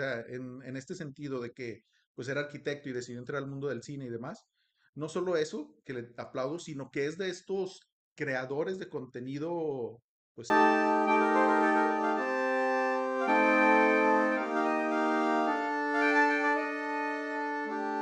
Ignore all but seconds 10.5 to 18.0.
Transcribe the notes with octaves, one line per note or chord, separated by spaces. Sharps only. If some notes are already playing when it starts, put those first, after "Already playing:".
Already playing: A3 D#4 G4 A5
A3 D#4 G4 G5
A#4
C5
A#4
A4
A#4
D5
F5
C4 G4 A5
F5
A3 C4 D#4 A4 G5
G5
A#3 D#4 G4 F5
F5
D#5
F5
D4 A4
F5
G5
A5
G5
D5
D4 A4 D#5
A3 D4 G4